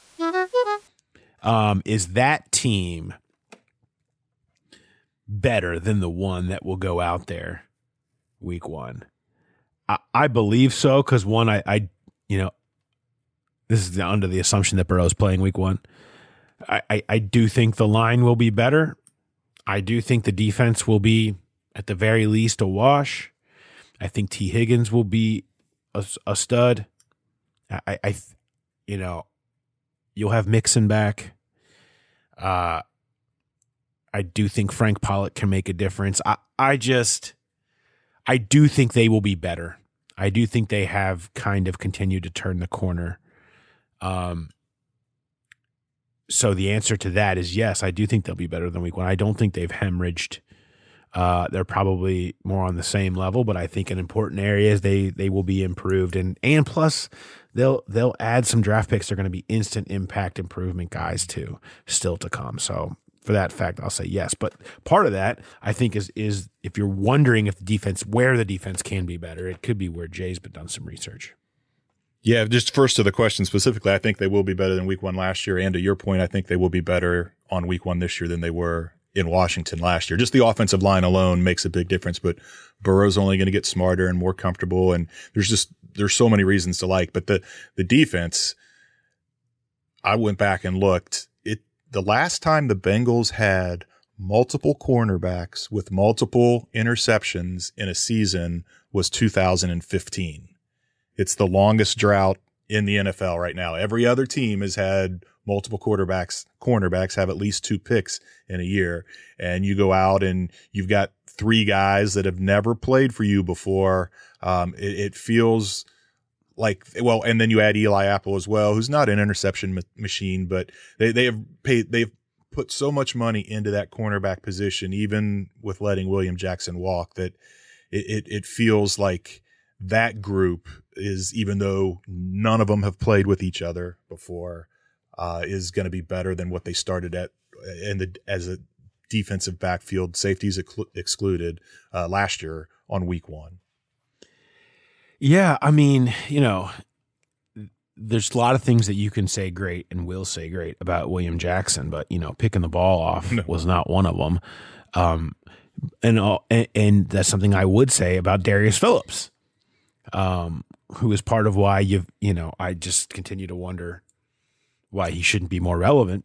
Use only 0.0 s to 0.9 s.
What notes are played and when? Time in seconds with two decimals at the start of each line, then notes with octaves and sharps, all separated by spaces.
0.19 E4
0.32 F#4
0.53 B4
0.65 G#4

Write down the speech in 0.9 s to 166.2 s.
um, is that team better than the one that will go out there week one? I, I believe so because one, I, I, you know, this is under the assumption that Burrow is playing week one. I, I, I do think the line will be better. I do think the defense will be at the very least a wash. I think Tee Higgins will be a, a stud. I, I, you know, you'll have Mixon back. Uh, I do think Frank Pollack can make a difference. I, I just, I do think they will be better. I do think they have kind of continued to turn the corner. Um, so the answer to that is yes, I do think they'll be better than week one. I don't think they've hemorrhaged uh, they're probably more on the same level, but I think in important areas they they will be improved, and and plus they'll they'll add some draft picks. They're going to be instant impact improvement guys too, still to come. So for that fact, I'll say yes. But part of that I think is is if you're wondering if the defense where the defense can be better, it could be where Jay's been done some research. Yeah, just first to the question specifically, I think they will be better than week one last year. And to your point, I think they will be better on week one this year than they were in Washington last year. Just the offensive line alone makes a big difference, but Burrow's only going to get smarter and more comfortable. And there's just, there's so many reasons to like, but the, the defense, I went back and looked it, the last time the Bengals had multiple cornerbacks with multiple interceptions in a season was 2015. It's the longest drought in the NFL right now. Every other team has had multiple quarterbacks, cornerbacks have at least two picks in a year. And you go out and you've got three guys that have never played for you before. Um, it, it, feels like, well, and then you add Eli Apple as well, who's not an interception ma- machine, but they, they have paid, they've put so much money into that cornerback position, even with letting William Jackson walk that it, it, it feels like, that group is, even though none of them have played with each other before, uh, is going to be better than what they started at in the as a defensive backfield safeties excluded uh, last year on week one. Yeah, I mean, you know, there's a lot of things that you can say great and will say great about William Jackson, but you know, picking the ball off no. was not one of them. Um, and, and, and that's something I would say about Darius Phillips, um, who is part of why you've you know I just continue to wonder why he shouldn't be more relevant